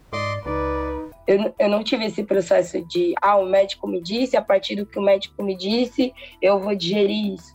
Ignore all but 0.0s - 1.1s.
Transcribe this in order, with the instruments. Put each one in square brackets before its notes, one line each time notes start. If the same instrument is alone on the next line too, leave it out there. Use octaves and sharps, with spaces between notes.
[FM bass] G#2 [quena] D5 [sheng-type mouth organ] D#5 C6 D6
[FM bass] C#2 [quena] D#4 [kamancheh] B4 [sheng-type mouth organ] D5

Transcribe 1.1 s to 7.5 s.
eu, eu não tive esse processo de, ah, o médico me disse, a partir do que o médico me disse, eu vou digerir isso.